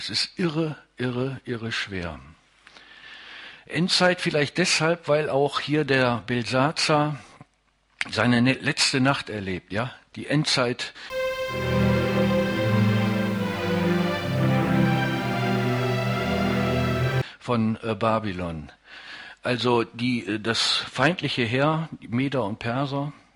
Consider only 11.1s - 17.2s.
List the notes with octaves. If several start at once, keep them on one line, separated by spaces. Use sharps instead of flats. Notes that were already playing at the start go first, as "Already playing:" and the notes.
Already playing: C5
E2 B2 G3
A2 G3
G2 F3 B4
D5
F2 C3 E3 G3
G5
B2 G3 F5
E5
E2 B2 G3 F5
E5
F2 C3 G3 G5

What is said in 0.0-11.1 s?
Es ist irre, irre, irre schwer. Endzeit vielleicht deshalb, weil auch hier der Belsazar seine ne-, letzte Nacht erlebt, ja, die Endzeit